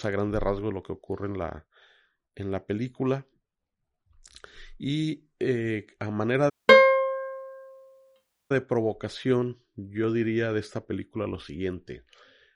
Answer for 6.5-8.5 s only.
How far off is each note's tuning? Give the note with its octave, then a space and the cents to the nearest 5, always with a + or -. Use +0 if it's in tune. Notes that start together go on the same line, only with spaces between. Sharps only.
C5 +30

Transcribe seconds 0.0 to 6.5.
a grandes rasgos lo que ocurre en la, en la película. Y eh, a manera